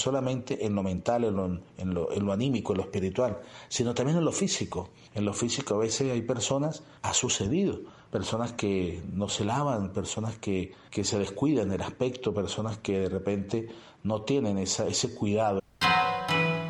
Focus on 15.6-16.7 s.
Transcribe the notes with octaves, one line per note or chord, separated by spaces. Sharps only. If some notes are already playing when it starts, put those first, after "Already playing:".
F#3 B4 C5
E3 B4